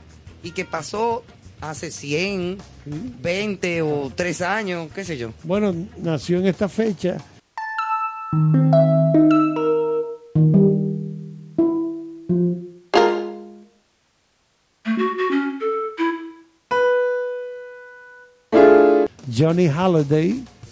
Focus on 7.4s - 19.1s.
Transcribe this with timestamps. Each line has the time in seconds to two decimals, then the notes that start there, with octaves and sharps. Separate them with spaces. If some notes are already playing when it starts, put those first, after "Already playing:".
7.58 A5
7.78 E6
8.33 D#3
8.54 C4
8.73 E5
9.14 D#4
9.31 E6
9.56 A#4
10.36 D#3
10.54 G3
11.59 E4
12.29 F3
12.94 G#3 F4 A#4
14.86 A3
14.98 F#4
15.18 F#4
15.31 C#4
15.61 A4
15.98 E4
16.71 B4
18.52 A3 D4 E4 F4 G#4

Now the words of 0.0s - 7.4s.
y que pasó hace 100, 20 o 3 años, qué sé yo. Bueno, nació en esta fecha